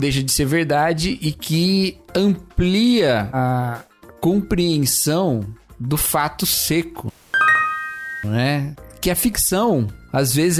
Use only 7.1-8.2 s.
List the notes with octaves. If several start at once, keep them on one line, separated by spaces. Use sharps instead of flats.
G6
D#6
A#6
D#6